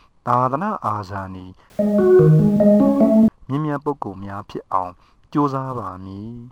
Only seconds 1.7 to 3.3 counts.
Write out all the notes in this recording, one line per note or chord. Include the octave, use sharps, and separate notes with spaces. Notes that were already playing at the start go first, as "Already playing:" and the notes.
G#3
F#4
D#3
G#3
G#3
C#4
A3